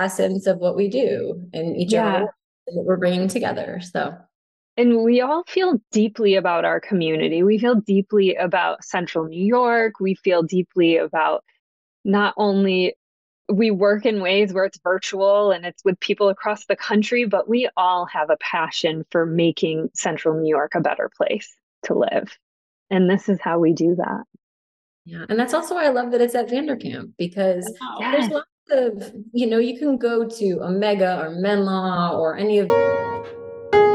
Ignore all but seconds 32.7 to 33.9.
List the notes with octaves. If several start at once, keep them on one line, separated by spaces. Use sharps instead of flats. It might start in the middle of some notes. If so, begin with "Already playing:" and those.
Already playing: A#4 C#5
G#4